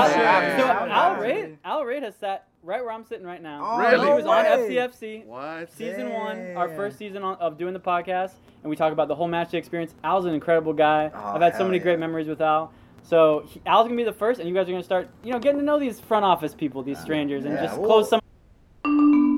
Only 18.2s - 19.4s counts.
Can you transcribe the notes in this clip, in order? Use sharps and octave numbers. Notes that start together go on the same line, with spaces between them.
D4
D4
B3